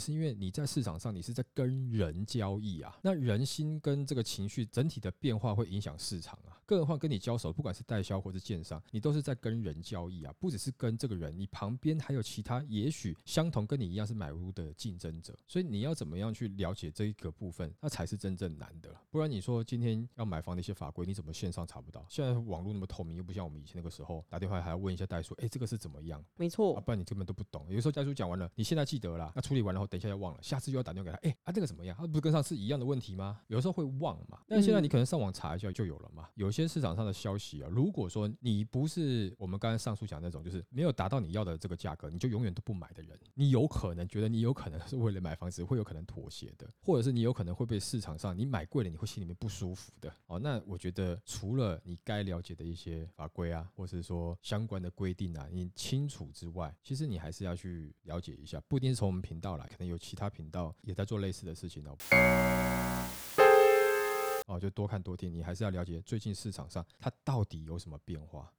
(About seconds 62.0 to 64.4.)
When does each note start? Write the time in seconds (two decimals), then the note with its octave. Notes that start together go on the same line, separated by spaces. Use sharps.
62.12 B1 C#5 C7 C#7
63.38 G#4 A4 C5 G5